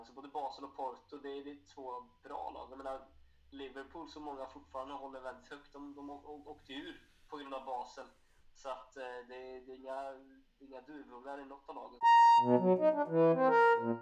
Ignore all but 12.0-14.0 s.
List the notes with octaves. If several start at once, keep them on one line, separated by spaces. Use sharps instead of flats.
A#5
B2
F#3
D#4
D4
E3
C4
A#4
A#2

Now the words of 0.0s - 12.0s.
Så både Basel och Porto, det, är- det är två bra lag. Jag menar, Liverpool, som många fortfarande håller väldigt högt, de, de åkte ur på grund av Basel. Så att eh, det, det är inga, det är inga duvungar i något av lagen.